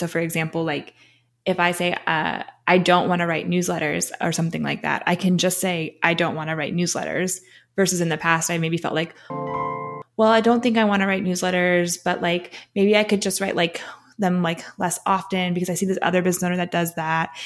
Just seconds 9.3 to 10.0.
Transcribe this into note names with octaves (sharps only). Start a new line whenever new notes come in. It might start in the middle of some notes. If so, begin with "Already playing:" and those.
Already playing: D3 F3 A3 C4 C6
B5
C6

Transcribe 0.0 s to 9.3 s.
So, for example, like if I say, uh, I don't want to write newsletters or something like that, I can just say, I don't want to write newsletters. Versus in the past, I maybe felt like,